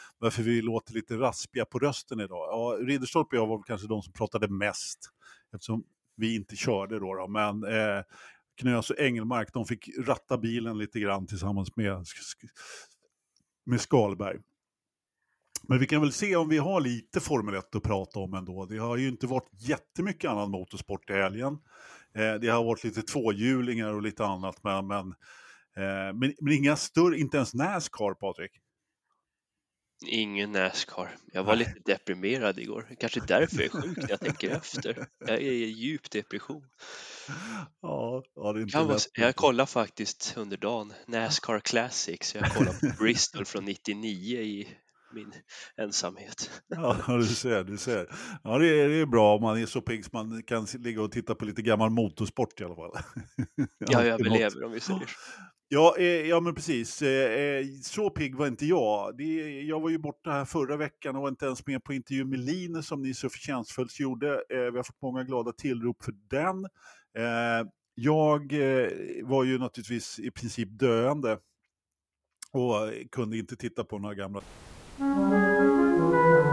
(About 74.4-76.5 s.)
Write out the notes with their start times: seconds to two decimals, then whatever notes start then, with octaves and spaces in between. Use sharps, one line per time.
74.99 C#4
75.14 G3
75.31 G#4
75.57 C#4
75.76 F4
75.96 E3
76.12 B4
76.34 D3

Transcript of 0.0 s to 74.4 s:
varför vi låter lite raspiga på rösten idag. Ja, Ridderstolpe och jag var kanske de som pratade mest eftersom vi inte körde då. då. Men eh, Knös och Engelmark de fick ratta bilen lite grann tillsammans med, med Skalberg. Men vi kan väl se om vi har lite Formel 1 att prata om ändå. Det har ju inte varit jättemycket annan motorsport i helgen. Eh, det har varit lite tvåhjulingar och lite annat. Men, men, eh, men, men inga större, inte ens Nascar Patrik. Ingen Nascar. Jag var lite deprimerad igår. Kanske därför jag är sjuk när jag tänker efter. Jag är i djup depression. Ja, ja det är inte vara, lätt. jag kollar faktiskt under dagen Nascar Classics. Jag kollar på Bristol från 99 i min ensamhet. Ja, du ser, du ser. Ja, det är, det är bra om man är så pigg så man kan ligga och titta på lite gammal motorsport i alla fall. Jag Alltid överlever om vi säger så. Ja, eh, ja, men precis. Eh, eh, så pigg var inte jag. Det, jag var ju borta här förra veckan och var inte ens med på intervjun med Linus som ni så förtjänstfullt gjorde. Eh, vi har fått många glada tillrop för den. Jag var ju naturligtvis i princip döende och kunde inte titta på några gamla